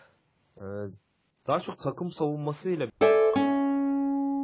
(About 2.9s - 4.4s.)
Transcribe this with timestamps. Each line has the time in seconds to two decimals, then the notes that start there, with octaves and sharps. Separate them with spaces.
3.01 A4 C5 D5 E5 G#5
3.36 C#4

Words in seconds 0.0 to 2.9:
Ee, daha çok takım savunmasıyla